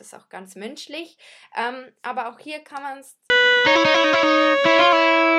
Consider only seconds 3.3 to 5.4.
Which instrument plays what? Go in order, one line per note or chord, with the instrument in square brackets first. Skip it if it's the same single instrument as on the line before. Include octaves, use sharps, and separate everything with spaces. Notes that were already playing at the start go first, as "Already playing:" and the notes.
Already playing: [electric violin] B4
[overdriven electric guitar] D#4 [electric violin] C#5
[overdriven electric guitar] E4
D#4
E4
D#4
E4
D#4
E4
F4
E4